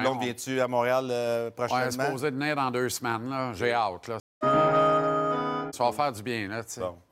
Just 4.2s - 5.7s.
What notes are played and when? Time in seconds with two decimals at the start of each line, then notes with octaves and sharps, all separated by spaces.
4.42 C#3 D#5
4.53 D#3
4.65 C#3
4.72 D#5
5.01 D#5
5.30 B3